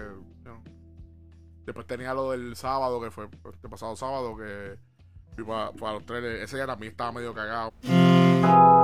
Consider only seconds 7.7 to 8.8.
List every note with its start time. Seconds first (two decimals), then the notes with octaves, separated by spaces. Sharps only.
7.87 C3 F3
8.43 G#4 B4 E5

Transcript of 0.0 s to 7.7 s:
You know, después tenía lo del sábado, que fue este pasado sábado, que fui para, los trenes. Ese día también estaba medio cagado.